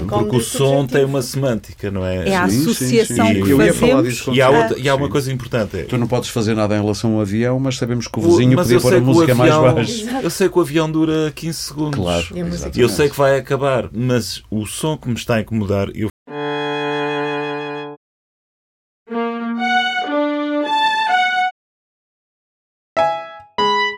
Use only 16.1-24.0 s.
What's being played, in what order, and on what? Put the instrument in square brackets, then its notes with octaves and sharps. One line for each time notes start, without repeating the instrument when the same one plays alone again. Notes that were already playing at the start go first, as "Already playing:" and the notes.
[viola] D3 G#5
[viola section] A#3
F#5
D4
A5
F#5
[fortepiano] E5 G#5
[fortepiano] G#3 [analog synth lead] B5